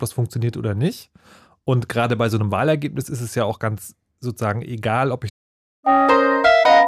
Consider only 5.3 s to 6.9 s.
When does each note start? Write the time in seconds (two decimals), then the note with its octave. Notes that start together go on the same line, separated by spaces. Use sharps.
5.86 C#4 D#5 G5
6.09 A#4 C5 A#5
6.44 E5 F5
6.65 B3 C#4 D#5 F5 F#5 A#5 B5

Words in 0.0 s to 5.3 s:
das funktioniert oder nicht. Und gerade bei so einem Wahlergebnis ist es ja auch ganz sozusagen egal, ob ich